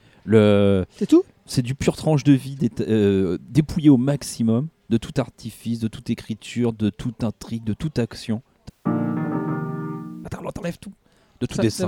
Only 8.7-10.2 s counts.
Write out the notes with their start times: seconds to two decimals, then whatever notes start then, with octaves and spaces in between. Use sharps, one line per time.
8.85 A#2 D3 F3 A#3 D#4
9.17 D#3
9.24 D3
9.32 C3 D#3
9.48 C3 D#3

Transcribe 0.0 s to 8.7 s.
Le, C'est tout? C'est du pur tranche de vie dé- euh, dépouillé au maximum de tout artifice, de toute écriture, de toute intrigue, de toute action.